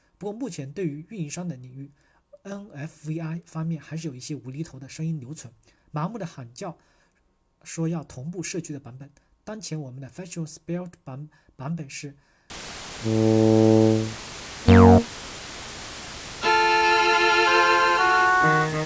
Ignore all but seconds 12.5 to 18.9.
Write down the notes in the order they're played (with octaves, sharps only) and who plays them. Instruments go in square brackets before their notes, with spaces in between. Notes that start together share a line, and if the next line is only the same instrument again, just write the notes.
[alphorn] A2
[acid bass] F#2 [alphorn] A#3
[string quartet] F4 A4 F6
[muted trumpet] C5
F#4
[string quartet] D#3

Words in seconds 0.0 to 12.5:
不过目前对于运营商的领域，NFVI 方面还是有一些无厘头的声音留存，盲目的喊叫，说要同步社区的版本。当前我们的 Fashion Spell 版版本是